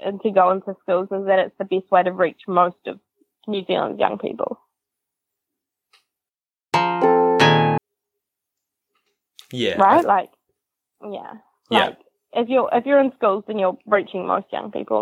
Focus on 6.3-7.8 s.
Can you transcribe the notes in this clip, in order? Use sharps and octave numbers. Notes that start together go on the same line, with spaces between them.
F3 A#5
C4 A4
A#2 D#3 G#5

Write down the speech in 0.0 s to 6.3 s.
to go into schools is that it's the best way to reach most of New Zealand's young people.